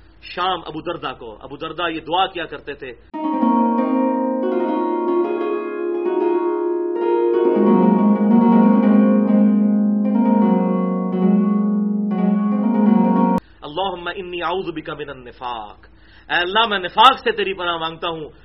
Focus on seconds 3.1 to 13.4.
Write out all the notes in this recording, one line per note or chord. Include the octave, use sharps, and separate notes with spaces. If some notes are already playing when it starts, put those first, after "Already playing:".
D#4
C#4
C4
A#3 C#4
C4 D#4
F#4
F4
D#4
C#4 F4
C#4 F4
F4 G#4
F4 G#4
G#4
D#4 F#4
F4 G#4
A#4
F4 G#4
D#4 F#4
C4 D#4
G#3 C4
F#3 A#3
G#3
G#3
G#3
F#3 A#3
F#3
G#3 C4
C4
C#4
G#3 C4
G#3 C4
C4
A#3
G#3
F#3
F#3
G#3
F#3
G#3
C4
A#3
G#3
F#3 A#3
C4
A#3 C#4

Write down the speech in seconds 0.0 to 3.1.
شام ابو دردا کو۔ ابو دردا یہ دعا کیا کرتے تھے